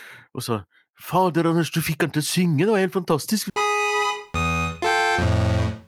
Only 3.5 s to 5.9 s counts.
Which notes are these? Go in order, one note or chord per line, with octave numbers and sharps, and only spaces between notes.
G#4 B5 D#6
E2 D#6
F4 A4 G5
F2 A2